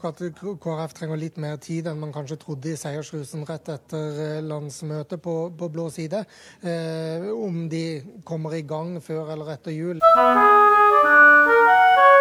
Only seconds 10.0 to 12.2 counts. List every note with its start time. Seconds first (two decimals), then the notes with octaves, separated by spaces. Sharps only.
10.02 E5
10.16 B3
10.35 G#4
10.70 G#4
10.91 D5
11.04 D4
11.47 A#4
11.67 F#5
11.96 C#5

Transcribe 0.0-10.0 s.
at KrF trenger litt mer tid enn man kanskje trodde i seiersrusen rett etter eh, landsmøtet på, på blå side. Eh, om de kommer i gang før eller etter jul,